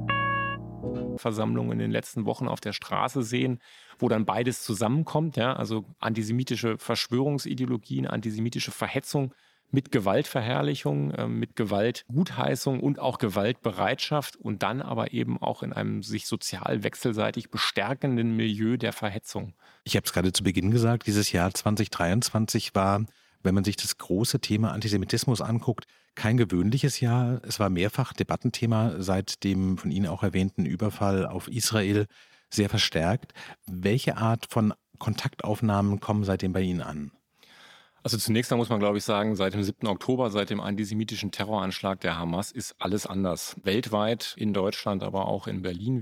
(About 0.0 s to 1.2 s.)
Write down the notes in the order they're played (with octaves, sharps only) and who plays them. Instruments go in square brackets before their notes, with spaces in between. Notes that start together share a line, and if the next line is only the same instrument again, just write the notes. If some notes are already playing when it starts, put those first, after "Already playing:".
Already playing: [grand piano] A#1 A#2 G#3 D#4
[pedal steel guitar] C#5
[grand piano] C#2 B2 G#3 B3 D#4